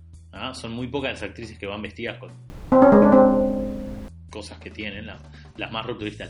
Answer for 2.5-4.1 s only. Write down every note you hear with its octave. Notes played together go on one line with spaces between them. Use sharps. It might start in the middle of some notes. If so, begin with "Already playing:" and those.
C4
C#4
G#3
D4
C4